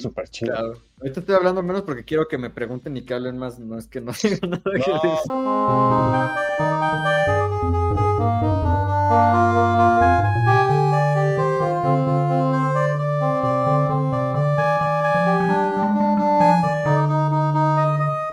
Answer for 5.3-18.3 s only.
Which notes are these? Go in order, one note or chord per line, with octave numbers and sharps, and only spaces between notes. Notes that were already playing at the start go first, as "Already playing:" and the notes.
Already playing: C4
G#3
C3 C4
C3 D#4
A#2
C3
G5
D5
D#3 D#4
G5
D#3
D5
G2 G#4
G#4
F2
G#4
G#2
G2 G#4
G#2 A#3
G#2 D#4
G2
F2 D4
G2
D4
A#3
F4
A#3
F4
F2 G#5
G#2
G#5
A#2
G4
C3
D3 G#5
D5
G4
D#3 C5
D#3 F4
D3 C4
D3 F4
C4
C5
D5
D5
C4
C3 D5
D3 C4
D3 C4
C3 D5
D3 D5
D#3 G#5
D#3 D5
G#5
F3
G4
F3
G3 D4
D4
G3
G#3
D4
G#3
G3 D4
F3 G#5
D#3 D5
D3 D#4
D#4
D#4
D#4
D#5
D#5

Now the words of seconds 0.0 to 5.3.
súper chido. Claro. Ahorita estoy hablando menos porque quiero que me pregunten y que hablen más. No es que no diga nada que No, decir.